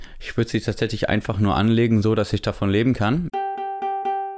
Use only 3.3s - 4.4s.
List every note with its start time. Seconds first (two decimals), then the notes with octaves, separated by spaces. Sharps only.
3.33 G4
3.58 G4
3.82 G4
4.05 G4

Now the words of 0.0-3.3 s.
Ich würde sie tatsächlich einfach nur anlegen, so dass ich davon leben kann.